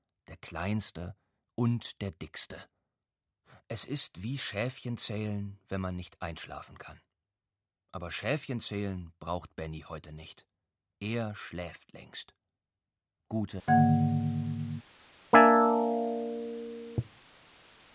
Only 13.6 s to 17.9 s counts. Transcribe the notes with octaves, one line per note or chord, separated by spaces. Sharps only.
G#2 D3 D#3 A#3 F#5 G#6
A#3 D4 E5 G#5 A5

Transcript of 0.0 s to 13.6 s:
der kleinste und der dickste. Es ist wie Schäfchen zählen, wenn man nicht einschlafen kann. Aber Schäfchen zählen braucht Benny heute nicht. Er schläft längst. Gute